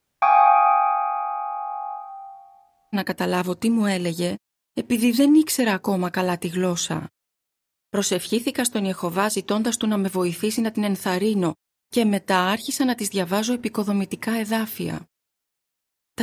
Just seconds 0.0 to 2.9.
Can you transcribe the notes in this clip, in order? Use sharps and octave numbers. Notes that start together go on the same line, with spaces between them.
F5 G5 G#5 C#6 D#6